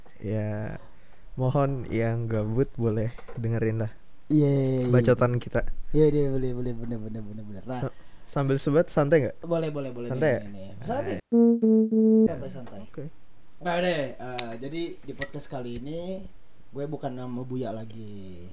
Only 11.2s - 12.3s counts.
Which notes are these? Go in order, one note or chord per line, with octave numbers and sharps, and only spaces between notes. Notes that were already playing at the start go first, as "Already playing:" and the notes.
A#3
A3
A3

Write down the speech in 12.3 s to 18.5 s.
santai santai. Oke. Nah deh, eh, jadi di podcast kali ini gue bukan nama Buya lagi.